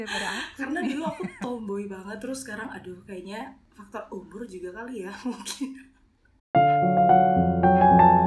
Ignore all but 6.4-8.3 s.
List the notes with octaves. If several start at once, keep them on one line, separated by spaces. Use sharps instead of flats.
D3 F5
F#3
F5
F#3 F#5
F2
F#3 G5
G#5
F2
A5